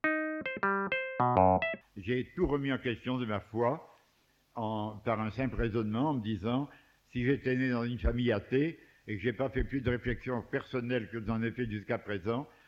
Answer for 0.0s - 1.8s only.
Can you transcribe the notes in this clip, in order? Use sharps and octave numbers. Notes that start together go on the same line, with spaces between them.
D#4
C5
G3
C5
B2
F#2
E5